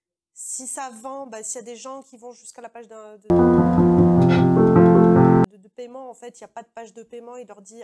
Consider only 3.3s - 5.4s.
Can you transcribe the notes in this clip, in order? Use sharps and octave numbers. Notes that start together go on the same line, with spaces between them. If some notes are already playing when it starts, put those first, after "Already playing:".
Already playing: F2 F3
B3
F3
F3
F3
C3
C3
A3
F3
A3
C3